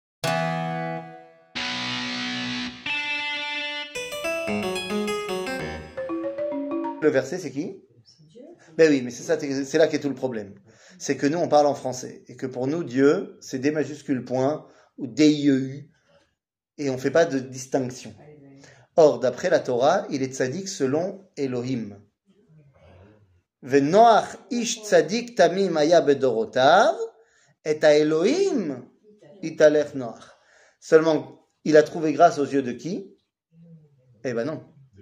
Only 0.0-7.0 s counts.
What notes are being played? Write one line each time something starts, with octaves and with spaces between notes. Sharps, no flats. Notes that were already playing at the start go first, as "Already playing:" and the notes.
E3 B3
B1 B2
D4 A5
B4
D5
E4
G#2
F#3
G#5
G#3
G#4
F#3
C4
D#2
C5
E4
C#5
D5
C#4
E4
A#5